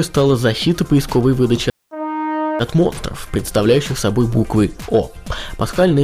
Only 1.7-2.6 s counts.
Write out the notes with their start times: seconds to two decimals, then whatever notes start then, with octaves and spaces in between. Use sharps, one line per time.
1.93 D#4